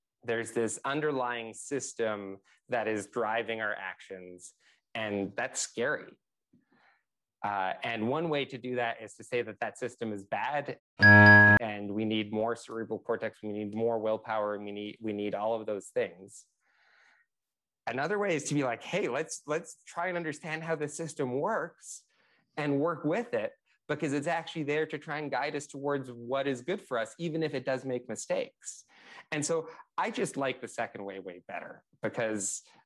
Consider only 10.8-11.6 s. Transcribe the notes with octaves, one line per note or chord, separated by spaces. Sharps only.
G#2 G#6
G#6